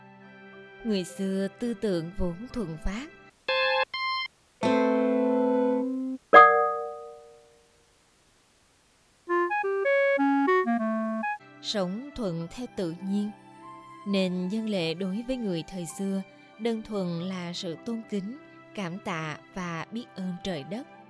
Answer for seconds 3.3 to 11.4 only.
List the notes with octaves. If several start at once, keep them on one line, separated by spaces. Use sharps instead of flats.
C5 G#5 A5
C6
A3 C4 B4 C5
A#4 D5 F#5 D#6
F4
G#5
G4
C#5
C#4
F#4
A#3
A3
G#5